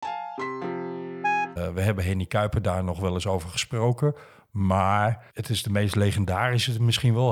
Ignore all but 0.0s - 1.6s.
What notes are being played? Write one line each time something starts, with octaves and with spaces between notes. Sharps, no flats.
F5 G#5 A5
C3 C6 B6
C3 F3
G#5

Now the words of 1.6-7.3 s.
we hebben Henny Kuiper daar nog wel eens over gesproken. Maar het is de meest legendarische misschien wel.